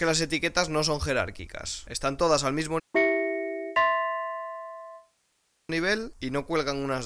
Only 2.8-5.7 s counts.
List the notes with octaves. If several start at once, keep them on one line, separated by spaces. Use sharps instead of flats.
E4 G4 E5 A#6 C#7
E5 C6 A6 B6 F7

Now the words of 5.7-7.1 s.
nivel y no cuelgan unas